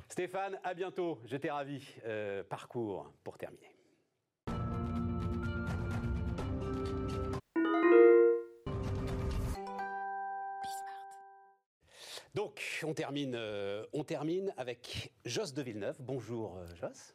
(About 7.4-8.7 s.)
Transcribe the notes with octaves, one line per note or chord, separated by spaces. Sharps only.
E4
G#4
F5
F4
A#4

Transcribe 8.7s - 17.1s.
Donc, on termine, euh, on termine avec Joss de Villeneuve. Bonjour, euh, Joss.